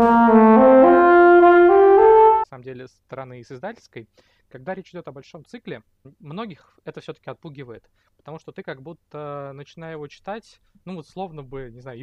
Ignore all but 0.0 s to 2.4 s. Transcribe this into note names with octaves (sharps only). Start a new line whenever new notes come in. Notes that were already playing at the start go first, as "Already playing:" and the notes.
Already playing: A#3
A3
C4
F4
F4
G4
A4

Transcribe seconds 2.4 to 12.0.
самом деле, стороны, и с издательской. Когда речь идет о большом цикле, многих это все-таки отпугивает, потому что ты как будто, начиная его читать, ну вот словно бы, не знаю,